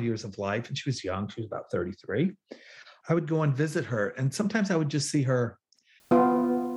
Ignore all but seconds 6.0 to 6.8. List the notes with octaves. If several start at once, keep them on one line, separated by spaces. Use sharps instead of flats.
B3 F4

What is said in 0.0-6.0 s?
years of life and she was young she was about 33 i would go and visit her and sometimes i would just see her